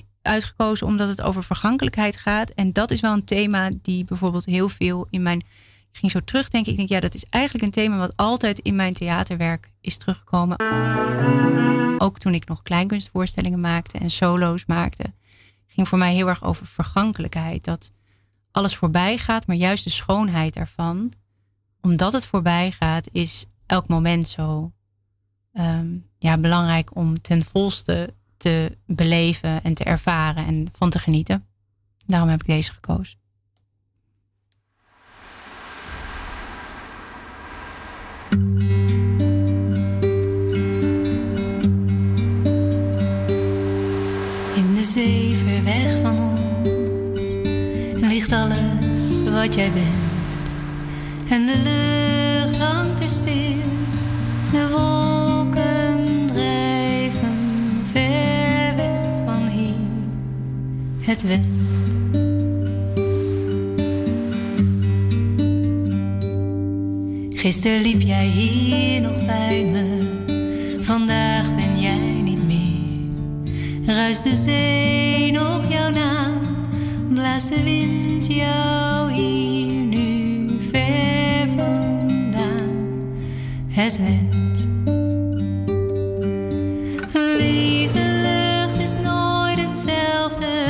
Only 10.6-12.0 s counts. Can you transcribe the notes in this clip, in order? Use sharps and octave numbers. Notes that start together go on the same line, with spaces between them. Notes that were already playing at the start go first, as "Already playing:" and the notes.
Already playing: A3
B1
B2
C#3 B3
E3
B3
E3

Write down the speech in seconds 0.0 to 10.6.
uitgekozen omdat het over vergankelijkheid gaat. En dat is wel een thema die bijvoorbeeld heel veel in mijn. Ging zo terugdenken. Ik denk, ja, dat is eigenlijk een thema wat altijd in mijn theaterwerk is teruggekomen.